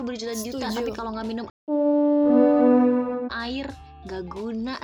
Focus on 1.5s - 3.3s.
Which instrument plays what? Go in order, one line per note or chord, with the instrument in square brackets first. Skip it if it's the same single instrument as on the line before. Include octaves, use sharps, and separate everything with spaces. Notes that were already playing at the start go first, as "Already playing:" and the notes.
[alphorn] D4
[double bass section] B3